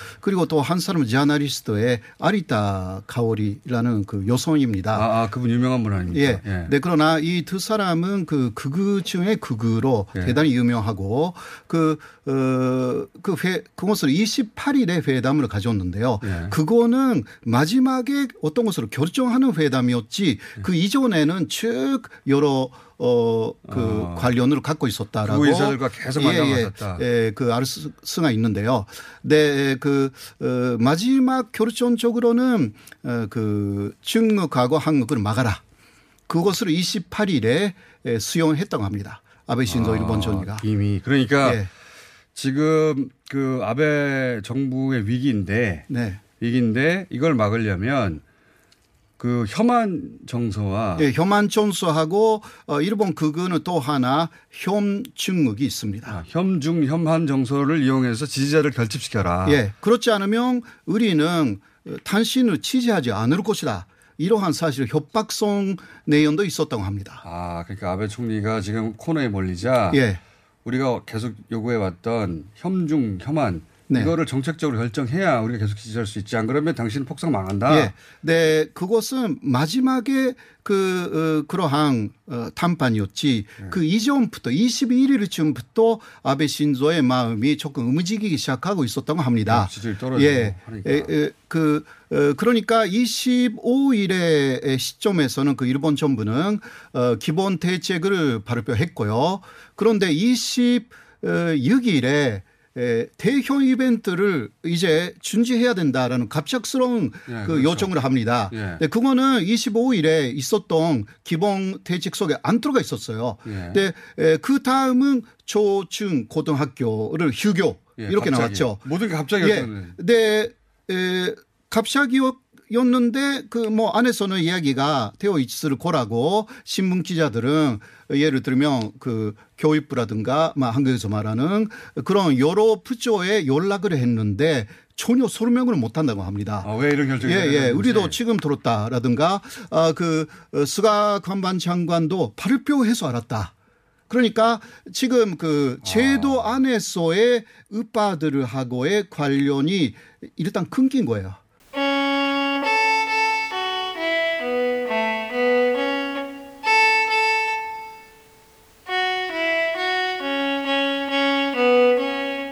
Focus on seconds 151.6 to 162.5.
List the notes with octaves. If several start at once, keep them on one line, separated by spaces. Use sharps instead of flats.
C#4
A4
A4
F#4
E4
B3
A3
B3
C#4
A4
A4
F#4
E4
F#4
C#4
C#4
C#4
B3
C#4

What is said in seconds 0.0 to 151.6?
그리고 또 한 사람은 저널리스트의 아리타 카오리라는 그 여성입니다. 아, 아, 그분 유명한 분 아닙니까? 예. 네, 그러나 이 두 사람은 그 극우 중의 극우로 예. 대단히 유명하고 그, 어, 그 회, 그것을 28일에 회담을 가졌는데요. 예. 그거는 마지막에 어떤 것으로 결정하는 회담이었지 예. 그 이전에는 쭉 여러 어, 그 아. 관련을 갖고 있었다라고. 극우 인사들과 계속 만나봤었다. 예, 예, 그알 수가 있는데요. 네, 그, 어, 마지막 결정적으로는 어, 그 중국하고 한국을 막아라. 그것을 28일에 수용했다고 합니다. 아베 신조 일본 총리가. 이미 그러니까 예. 지금 그 아베 정부의 위기인데 네. 위기인데 이걸 막으려면 그 혐한 정서와 예, 혐한 전소하고 어, 일본 그거는 또 하나 혐 중국이 있습니다. 아, 혐중 혐한 정서를 이용해서 지지자를 결집시켜라. 예. 그렇지 않으면 우리는 당신을 지지하지 않을 것이다. 이러한 사실 협박성 내용도 있었다고 합니다. 아, 그러니까 아베 총리가 지금 코너에 몰리자 예. 우리가 계속 요구해 왔던 혐중 혐한 네. 이거를 정책적으로 결정해야 우리가 계속 지지할 수 있지. 안 그러면 당신은 폭삭 망한다. 예. 네, 그것은 마지막에 그, 어, 그러한 어, 담판이었지 네. 그 이전부터 21일쯤부터 아베 신조의 마음이 조금 움직이기 시작하고 있었다고 합니다. 네, 지지율 떨어지고 예. 하니까. 에, 에, 그, 어, 그러니까 25일의 시점에서는 그 일본 정부는 어, 기본 대책을 발표했고요. 그런데 26일에 에, 대형 이벤트를 이제 준지해야 된다라는 갑작스러운 예, 그 그렇죠. 요청을 합니다. 예. 네, 그거는 25일에 있었던 기본 대책 속에 안 들어가 있었어요. 예. 근데 에, 그 다음은 초중 고등학교를 휴교 예, 이렇게 갑자기. 나왔죠. 모든 게 갑자기 예. 였잖아요. 네, 에, 갑자기였 는데 그 뭐 안에서는 이야기가 되어 있을 거라고 신문 기자들은 예를 들면 그 교육부라든가 막 한국에서 말하는 그런 여러 부처에 연락을 했는데 전혀 설명을 못 한다고 합니다. 아, 왜 이런 결정이 예, 예. 우리도 지금 들었다라든가 아, 그 어, 스가 관반 장관도 발표해서 알았다. 그러니까 지금 그 제도 아. 안에서의 의빠들하고의 관련이 일단 끊긴 거예요.